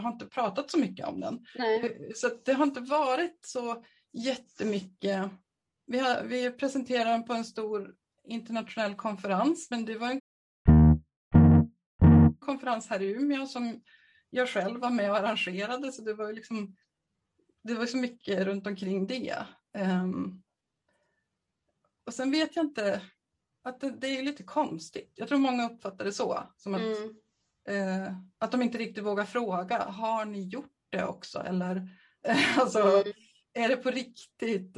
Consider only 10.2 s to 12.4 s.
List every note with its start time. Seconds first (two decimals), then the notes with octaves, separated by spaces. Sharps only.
10.68 D#2 D#3 A#3
11.34 F2 D#3 A#3
12.02 F2 D#3 A#3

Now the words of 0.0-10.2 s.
har inte pratat så mycket om den. Nej. Så det har inte varit så jättemycket. Vi, har, vi presenterade den på en stor internationell konferens, men det var en